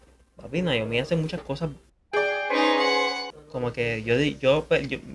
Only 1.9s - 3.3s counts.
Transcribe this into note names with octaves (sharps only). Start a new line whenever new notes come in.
G#4 D5 G5
C#4 D#4 B4 C5 G#5
F#5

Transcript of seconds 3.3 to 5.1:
Como que yo, yo, pues, yo-